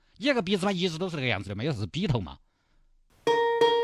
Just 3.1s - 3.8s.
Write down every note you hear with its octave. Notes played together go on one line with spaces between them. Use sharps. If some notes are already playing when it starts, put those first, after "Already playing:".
A#4
A#4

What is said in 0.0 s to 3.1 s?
你那个鼻子嘛，一直都是那个样子的嘛，有是鼻头嘛？